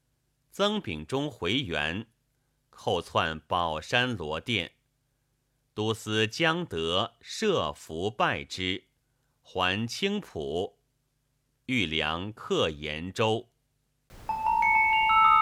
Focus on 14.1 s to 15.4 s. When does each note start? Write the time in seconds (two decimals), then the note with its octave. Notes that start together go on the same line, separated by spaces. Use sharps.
14.29 A5
14.47 A#5
14.62 C#7
14.75 A5
14.93 F7
15.09 E6
15.24 D#6